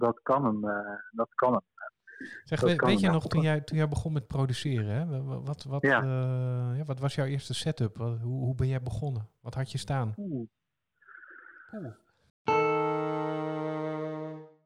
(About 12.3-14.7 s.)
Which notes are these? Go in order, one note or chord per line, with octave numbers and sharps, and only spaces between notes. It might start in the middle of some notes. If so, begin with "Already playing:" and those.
D#3 A4